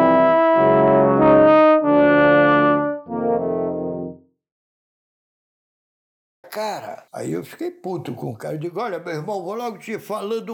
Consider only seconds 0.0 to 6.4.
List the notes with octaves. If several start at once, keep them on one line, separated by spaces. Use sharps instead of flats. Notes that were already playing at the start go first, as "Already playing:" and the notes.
Already playing: F2 C3 E3 G3 E4
C#2 C#3 F#3
D#4
D2 D3 F3 D4
F2 C3 D#3 A#3
A3